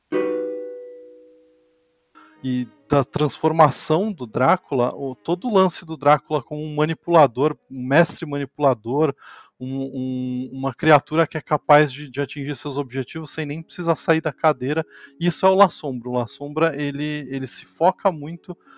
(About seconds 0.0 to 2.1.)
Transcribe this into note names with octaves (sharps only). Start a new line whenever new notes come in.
D#4 F#4 G4 B4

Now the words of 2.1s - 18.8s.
e da transformação do Drácula, o, todo o lance do Drácula como um manipulador, um mestre manipulador, um, um, uma criatura que é capaz de, de, atingir seus objetivos sem nem precisar sair da cadeira. Isso é o La Sombra. O La Sombra ele, ele se foca muito